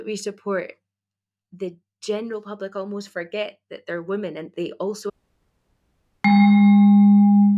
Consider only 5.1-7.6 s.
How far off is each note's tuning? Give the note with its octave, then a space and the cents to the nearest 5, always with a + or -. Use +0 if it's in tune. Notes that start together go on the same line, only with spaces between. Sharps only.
G#3 -40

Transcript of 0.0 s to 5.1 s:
we support, the general public almost forget that they're women and they also